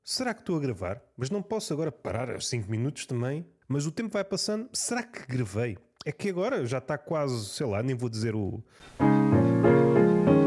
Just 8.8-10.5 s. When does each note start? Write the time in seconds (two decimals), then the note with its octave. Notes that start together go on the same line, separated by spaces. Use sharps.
9.00 C#3 G#3 D#4 G#4
9.32 A#2 F3 C#4
9.63 C#3 A#3 C#4 F4 G#4
9.95 F3 G#3 F4
10.27 D#3 G#3 C#4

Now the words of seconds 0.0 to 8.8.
Será que estou a gravar? Mas não posso agora parar aos cinco minutos também. Mas o tempo vai passando. Será que gravei? É que agora já está quase, sei lá, nem vou dizer o,